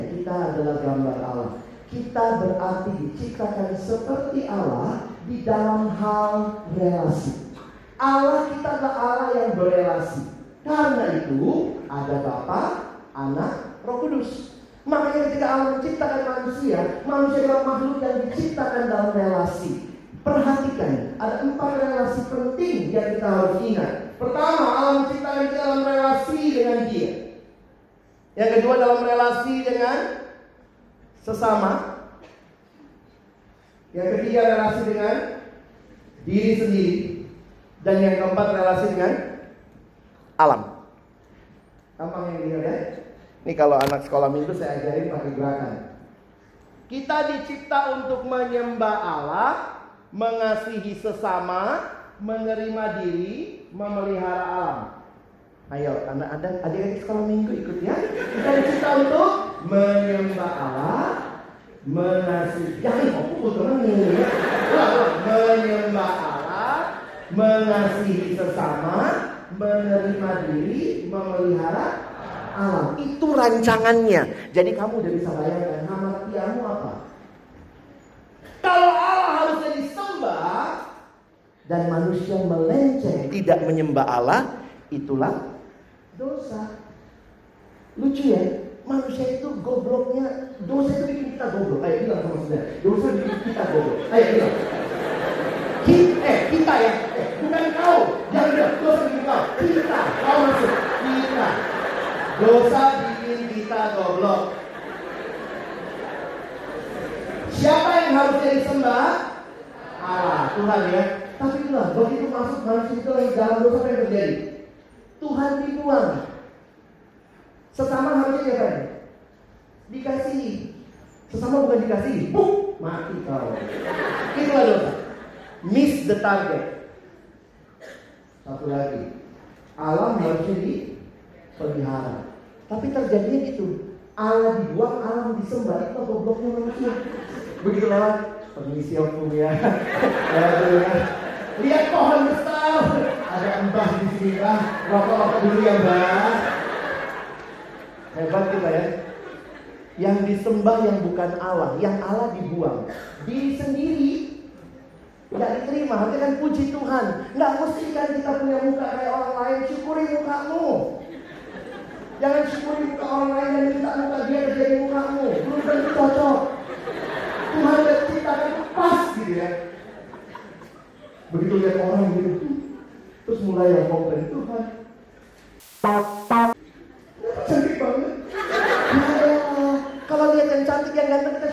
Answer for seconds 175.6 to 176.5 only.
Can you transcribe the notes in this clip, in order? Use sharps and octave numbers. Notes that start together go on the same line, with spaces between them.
G#3
A#3